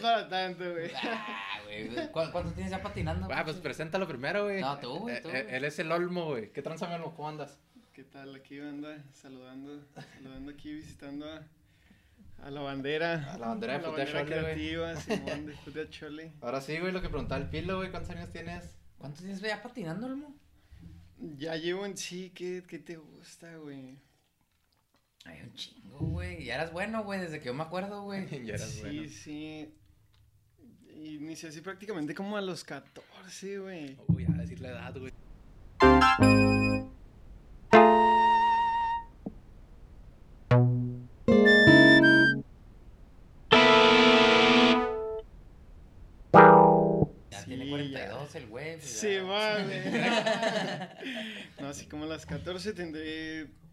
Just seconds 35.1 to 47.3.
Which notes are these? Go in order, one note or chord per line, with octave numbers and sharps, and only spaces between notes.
D2 C4 G4 F5 A5 C6
G5 A5 C6 E6 F6 G#6
G#1 G#2 C4 D#7
A3 F4 G#4 A#5
B2
G#3 A#3 C5 D5
A6
C#3 D#4 E4
G6
A#3 B3 E4 A4 E5 B5
E3 G3 G4 G#4 A#4 B4